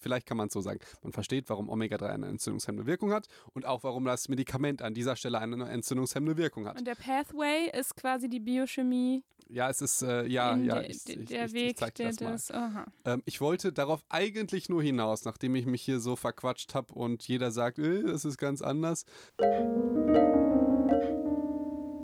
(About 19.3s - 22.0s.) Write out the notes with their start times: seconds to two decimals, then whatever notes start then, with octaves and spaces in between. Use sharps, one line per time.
19.39 G#3 A#4 C#5 F5
19.58 A#3
19.76 B3
19.95 D#4
20.08 D#4
20.14 D4 A#4 C#5 F5
20.33 C#4
20.51 C4
20.70 C#4
20.88 D4 A#4 C#5 F5
21.08 D#4
21.26 D4